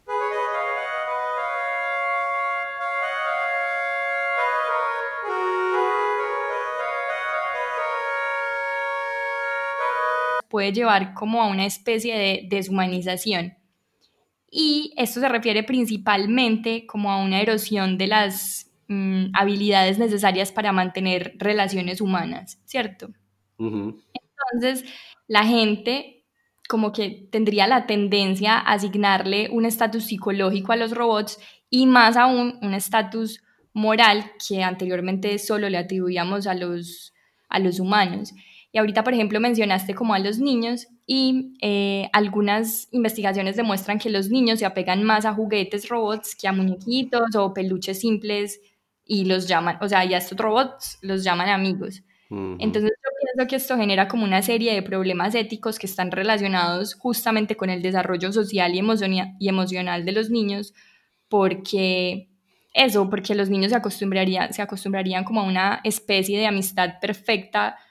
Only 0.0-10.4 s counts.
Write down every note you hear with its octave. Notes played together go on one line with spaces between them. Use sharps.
G#4 B4
C#5
B4 D#5
C#5 F5
D#5 F#5
B4 D#5
C#5 F5
C#5 F5
D#5 F#5
C#5 F5
B4 D#5
B4
A#4 C#5
G#4
F#4 A#4
G#4 B4
A#4 C#5
B4 D#5
C#5 F5
D#5 F#5
C#5 F5
B4 D#5
A#4 C#5
B4 D#5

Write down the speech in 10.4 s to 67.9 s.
puede llevar como a una especie de deshumanización. Y esto se refiere principalmente como a una erosión de las mm, habilidades necesarias para mantener relaciones humanas, ¿cierto? Entonces, la gente como que tendría la tendencia a asignarle un estatus psicológico a los robots y más aún un estatus moral que anteriormente solo le atribuíamos a los, a los humanos. Y ahorita, por ejemplo, mencionaste como a los niños y eh, algunas investigaciones demuestran que los niños se apegan más a juguetes robots que a muñequitos o peluches simples y los llaman, o sea, ya estos robots los llaman amigos. Entonces yo pienso que esto genera como una serie de problemas éticos que están relacionados justamente con el desarrollo social y, y emocional de los niños, porque eso, porque los niños se acostumbrarían, se acostumbrarían como a una especie de amistad perfecta